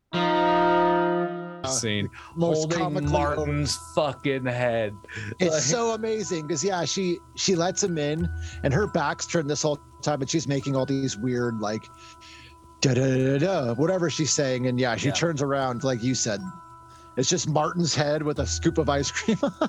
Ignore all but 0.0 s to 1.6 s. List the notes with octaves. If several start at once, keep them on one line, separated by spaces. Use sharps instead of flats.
F3 D#4